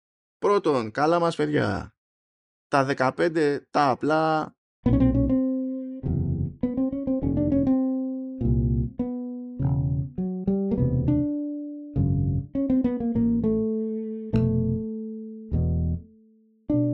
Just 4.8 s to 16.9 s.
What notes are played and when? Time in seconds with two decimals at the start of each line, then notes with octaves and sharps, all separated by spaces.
4.86 A#2 B3
4.89 B1 C#4
5.00 C4
5.14 C#4
5.29 C4
6.03 F#1 E2 C3
6.63 B3
6.77 C4
6.92 C#4
7.07 C4
7.22 F1 D#2 D3 C#4
7.37 D4
7.52 C#4
7.67 C4
8.41 C2 A#2
8.99 B3
9.59 E1 D#2 C#3
10.18 F#3
10.47 G3
10.71 A#3
10.78 E1 D2 C3 B3
11.08 D4
11.96 G#1 F#2 C#3
12.55 C#4
12.70 C4
12.84 B3
13.00 A#3
13.15 A1 A2 A#3
13.44 A3
14.33 E2 B2 A3
14.37 F1
15.52 E1 E2 B2
16.70 B2 D4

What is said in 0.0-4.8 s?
πρώτον, καλά μας παιδιά, τα 15 τα απλά